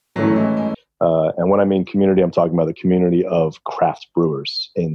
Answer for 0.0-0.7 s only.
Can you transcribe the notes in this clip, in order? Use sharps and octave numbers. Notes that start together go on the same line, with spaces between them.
A2 E3 F#3 A3 C#4 E4
G#3
G#3